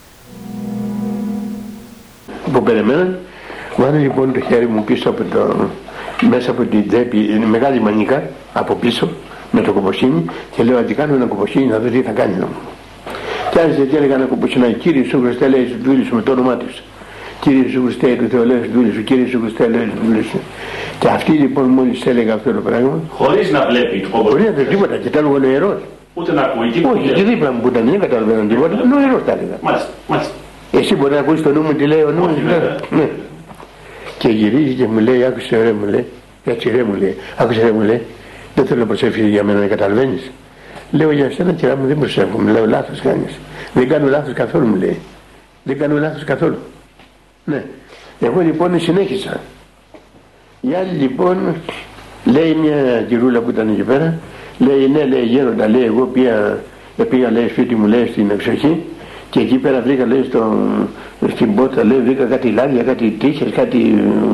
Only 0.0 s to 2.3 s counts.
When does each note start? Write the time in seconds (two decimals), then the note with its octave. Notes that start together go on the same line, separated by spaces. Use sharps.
0.25 B2 F#3 G#3 A#3 B3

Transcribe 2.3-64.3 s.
που περιμέναν βάλε λοιπόν το χέρι μου πίσω από το, μέσα από την τσέπη, είναι μεγάλη μανίκα από πίσω με το κομποσίνι και λέω αν κάνω ένα κομποσίνι να δω τι θα κάνει να μου. Και άρχισε και έλεγα ένα κομποσίνι, κύριε σου Χριστέ λέει σου δούλη σου με το όνομά της. Κύριε σου Χριστέ του Θεού λέει σου δούλη σου, κύριε σου Χριστέ λέει σου δούλη σου. Και αυτή λοιπόν μόλις έλεγα αυτό το πράγμα. Χωρίς να βλέπει. Χωρίς να βλέπει τίποτα και ήταν ο ιερός. Ούτε να ακούει. Όχι, και δίπλα μου που ήταν, δεν καταλαβαίνω τίποτα. Νοερός τα έλεγα. Μάλιστα, μάλιστα. Εσύ μπορεί να ακούσεις το νου μου τι λέει ο νου ναι. Και γυρίζει και μου λέει, άκουσε ρε μου λέει, έτσι ρε μου λέει, άκουσε ρε μου λέει, δεν θέλω να προσεύχεις για μένα να καταλαβαίνεις. Λέω για σένα κυρά μου δεν προσεύχομαι, λέω λάθος κάνεις. Δεν κάνω λάθος καθόλου μου λέει. Δεν κάνω λάθος καθόλου. Ναι. Εγώ λοιπόν συνέχισα. Η άλλη λοιπόν λέει μια κυρούλα που ήταν εκεί πέρα, λέει ναι λέει γέροντα λέει εγώ πήγα, πήγα λέει σπίτι μου λέει στην εξοχή και εκεί πέρα βρήκα λέει στο, στην πόρτα λέει βρήκα κάτι λάδια, κάτι τύχες, κάτι